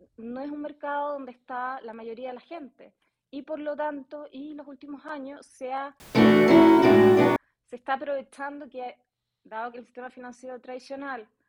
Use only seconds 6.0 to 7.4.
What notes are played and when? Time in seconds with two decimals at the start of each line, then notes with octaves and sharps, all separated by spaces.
6.15 E3 A3 D4 F#4
6.48 F#3 C#4 E4
6.82 A2 G#3 D4 F#4
7.17 F#3 B3 D4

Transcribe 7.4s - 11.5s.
se está aprovechando que, dado que el sistema financiero tradicional,